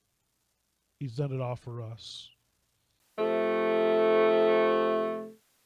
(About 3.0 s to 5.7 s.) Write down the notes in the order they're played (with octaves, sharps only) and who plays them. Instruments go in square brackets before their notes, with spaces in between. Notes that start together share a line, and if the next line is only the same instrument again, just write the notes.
[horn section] C3 F3 A3